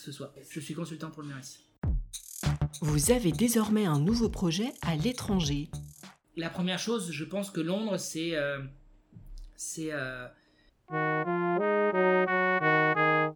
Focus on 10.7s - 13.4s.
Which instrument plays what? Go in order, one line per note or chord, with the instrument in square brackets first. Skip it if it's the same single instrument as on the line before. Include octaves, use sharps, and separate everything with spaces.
[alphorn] D#3 [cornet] F#4
[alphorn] F3 [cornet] F4
[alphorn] G#3 [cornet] D#4
[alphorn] F#3 [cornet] D#4
[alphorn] F#3 [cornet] F#4
[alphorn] D#3 [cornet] F#4
[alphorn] D#3 [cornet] G#4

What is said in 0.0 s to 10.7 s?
ce soit. Je suis consultant pour le Meurice. Vous avez désormais un nouveau projet à l'étranger. La première chose, je pense que Londres, c'est euh, c'est euh,